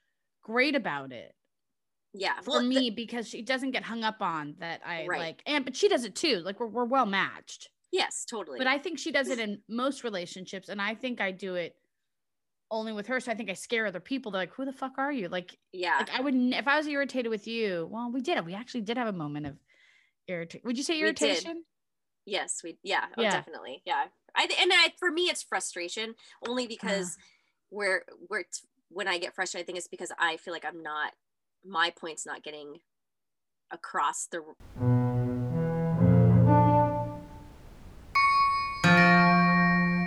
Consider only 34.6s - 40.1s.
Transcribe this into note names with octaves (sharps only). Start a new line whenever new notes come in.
B2
E3
F2 A#2
D4
C#6 C#7
F3
A#6 D7